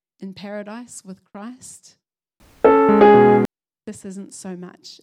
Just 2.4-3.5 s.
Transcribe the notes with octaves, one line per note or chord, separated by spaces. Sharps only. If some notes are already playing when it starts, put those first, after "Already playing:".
C#4 A4
G#3
G#4
B2